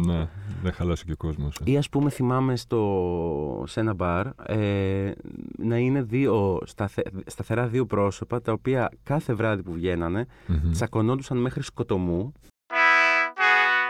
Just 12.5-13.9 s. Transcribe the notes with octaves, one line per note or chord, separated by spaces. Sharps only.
B3 E4
B3 F#4 G#4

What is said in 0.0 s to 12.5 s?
Ναι, δεν χαλάσει και ο κόσμος. Ε. Ή ας πούμε, θυμάμαι στο, σε ένα μπαρ ε, να είναι δύο, σταθε, σταθερά δύο πρόσωπα τα οποία κάθε βράδυ που βγαίνανε mm-hmm. τσακωνόντουσαν μέχρι σκοτωμού.